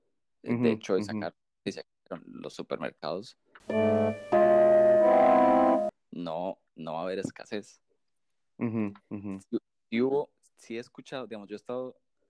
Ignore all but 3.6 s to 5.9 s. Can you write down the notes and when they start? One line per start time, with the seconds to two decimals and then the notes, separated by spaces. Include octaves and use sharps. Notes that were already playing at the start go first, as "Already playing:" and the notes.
3.70 G#2 A3 D5
4.32 B2 G#3 F4
4.99 B3 C4 E4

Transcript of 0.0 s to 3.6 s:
de hecho, hoy sacaron, los supermercados,